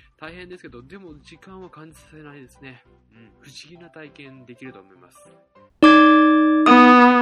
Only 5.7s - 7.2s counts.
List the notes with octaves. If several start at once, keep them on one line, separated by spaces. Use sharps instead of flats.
D#4 D5 D6 G#6
B3 D#6